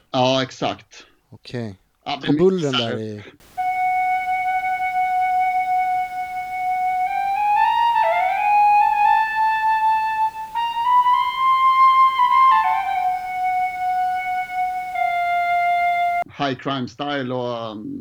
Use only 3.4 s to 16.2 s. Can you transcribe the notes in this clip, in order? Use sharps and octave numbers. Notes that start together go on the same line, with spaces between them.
F#5
G5
G#5
A5
A#5
A5
E5
F5
F#5
G5
G#5
A5
G#5
A5
A#5
A#5
B5
B5
C6
B5
C6
A5
F#5
G5
G5
F#5
F#5
F5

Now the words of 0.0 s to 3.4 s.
Ja, exakt. Okej. Ja, det På bullren där i...